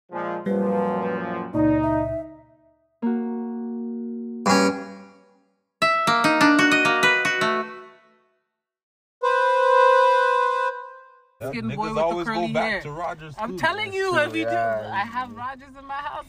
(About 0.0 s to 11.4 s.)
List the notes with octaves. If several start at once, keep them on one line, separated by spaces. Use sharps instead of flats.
A#2 F3 G#3
F#2 A#2 F3 G3 B4
C#2 A#2 D#4 D5
E5
A#3 F#4
G2 C#4
E5
A#3
D#4
D4
F#4
D#5
A#3
B4
F#4
A3
B4 C5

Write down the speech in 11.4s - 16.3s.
light skin boy niggas with the curly go back hair. to Rogers. I'm too. telling That's you, true, if you do, yeah. I have Rogers in my house.